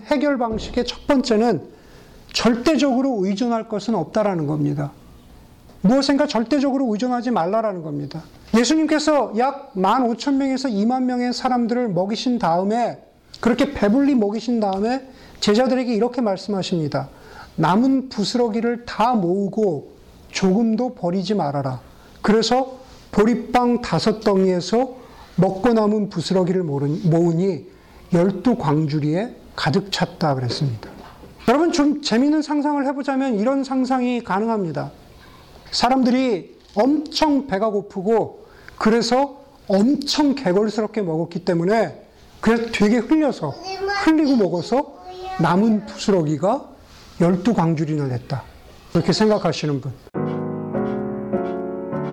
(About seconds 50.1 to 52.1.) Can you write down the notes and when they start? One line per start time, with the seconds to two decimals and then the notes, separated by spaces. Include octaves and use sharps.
50.14 G#2 D#3 F#3 B3
50.73 C#2 B2 G#3 C#4 F#4
51.32 F#3 A3 C#4 F4
51.92 D3 F#3 A3 C#4